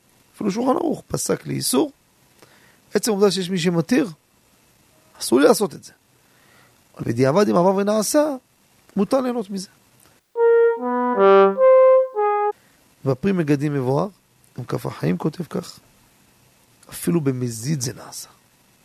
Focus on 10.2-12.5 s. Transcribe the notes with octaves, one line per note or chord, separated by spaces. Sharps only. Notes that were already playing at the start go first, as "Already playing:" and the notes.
A#4
B3
G3
C5
G#4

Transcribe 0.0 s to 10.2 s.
אפילו שולחן ערוך פסק לאיסור, עצם העובדה שיש מי שמתיר, אסור לי לעשות את זה. אבל בדיעבד אם עבר ונעשה, מותר ליהנות מזה.